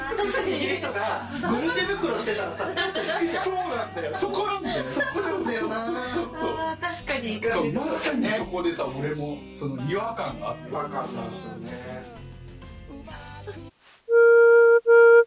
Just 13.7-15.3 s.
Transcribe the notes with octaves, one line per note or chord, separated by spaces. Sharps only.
A#4
A#4